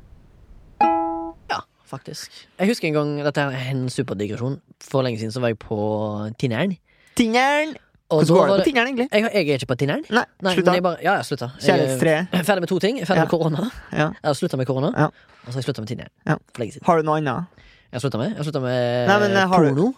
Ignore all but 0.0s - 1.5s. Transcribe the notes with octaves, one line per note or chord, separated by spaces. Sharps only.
E4 G#5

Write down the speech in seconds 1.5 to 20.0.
Ja, faktisk. Jeg husker en gang Dette er en superdigresjon. For lenge siden så var jeg på Tinneren. Tinneren! Hvordan går det var på Tinneren, egentlig? Jeg, jeg er ikke på Tinneren. Nei, Nei, slutta. bare, ja, jeg slutta. Jeg er ferdig med to ting. Er ferdig Ja. med korona. Ja. Jeg har slutta med korona, Ja. og så har jeg slutta med Tinneren. Ja. For lenge siden. Har du noe annet? Jeg har slutta med, jeg har sluttet med Nei, men, eh, har du- porno.